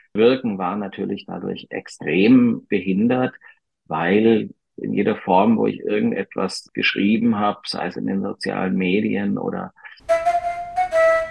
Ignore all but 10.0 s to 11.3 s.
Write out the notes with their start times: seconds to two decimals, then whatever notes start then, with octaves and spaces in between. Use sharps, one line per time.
10.09 E5
10.26 F5
10.44 F5
10.76 F#5
10.93 E5